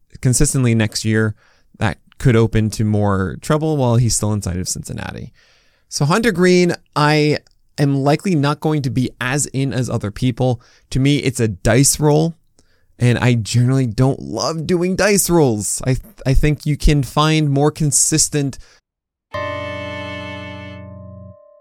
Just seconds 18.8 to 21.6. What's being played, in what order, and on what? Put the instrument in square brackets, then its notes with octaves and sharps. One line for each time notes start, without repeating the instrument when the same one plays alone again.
[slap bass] F#2 A#2 F#3 [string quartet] D4 A4 [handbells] D5 D#5 C6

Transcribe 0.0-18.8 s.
consistently next year. That could open to more trouble while he's still inside of Cincinnati. So Hunter Greene, I am likely not going to be as in as other people. To me, it's a dice roll. And I generally don't love doing dice rolls. I, I think you can find more consistent,